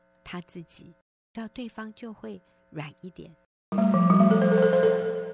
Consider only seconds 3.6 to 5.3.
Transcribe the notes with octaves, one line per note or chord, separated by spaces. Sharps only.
G3
A3
F3
G3
A3
A4
C5
A4
C5
A4
C5
A4